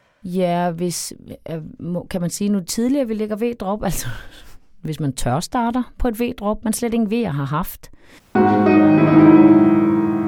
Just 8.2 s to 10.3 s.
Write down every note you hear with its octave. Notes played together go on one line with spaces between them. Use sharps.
G#2 F#4
G#2
F#3 D#4
D#3
G#2 E4
D#4
G#2
E4
F#3